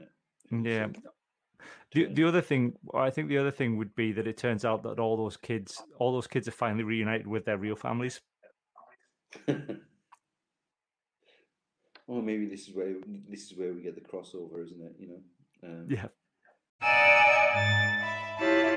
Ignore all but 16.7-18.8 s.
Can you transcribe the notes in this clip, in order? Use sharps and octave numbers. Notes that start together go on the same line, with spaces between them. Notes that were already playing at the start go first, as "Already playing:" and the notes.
D5 D#5 F#5 G#5 A#5 E6
G#2 A6
E5 B5
E4 F4 G4 C#5 A5